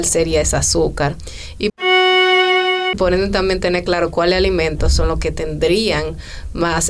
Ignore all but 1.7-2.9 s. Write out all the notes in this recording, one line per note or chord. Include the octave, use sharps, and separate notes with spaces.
F#4 F#5